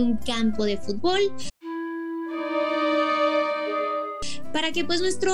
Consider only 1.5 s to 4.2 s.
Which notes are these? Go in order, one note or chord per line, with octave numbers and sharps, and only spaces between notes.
E4
D#4 D5
G#4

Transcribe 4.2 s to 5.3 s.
para que pues nuestro